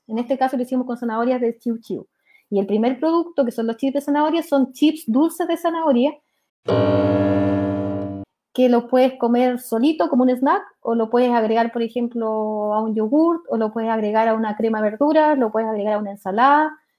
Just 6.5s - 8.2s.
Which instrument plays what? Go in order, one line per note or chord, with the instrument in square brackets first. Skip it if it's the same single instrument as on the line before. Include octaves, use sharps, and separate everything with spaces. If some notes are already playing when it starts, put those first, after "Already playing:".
[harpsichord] A1 [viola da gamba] G2